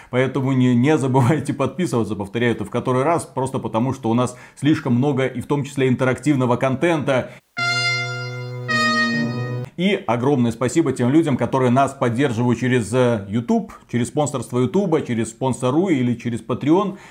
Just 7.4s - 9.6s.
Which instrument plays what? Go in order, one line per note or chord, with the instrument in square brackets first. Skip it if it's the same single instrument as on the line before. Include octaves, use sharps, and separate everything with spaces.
[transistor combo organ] B2 [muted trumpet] F5
[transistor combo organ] A#2 [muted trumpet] D#5
[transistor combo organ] D3
B2